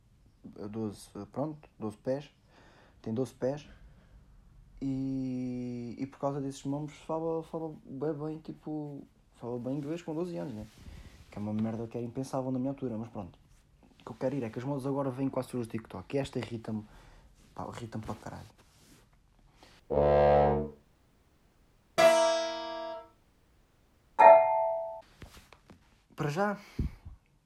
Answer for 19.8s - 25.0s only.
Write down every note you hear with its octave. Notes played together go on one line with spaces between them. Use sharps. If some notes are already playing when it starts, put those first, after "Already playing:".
D2 A#4
A#3 E4 E5
E5 F#5 A5 A#5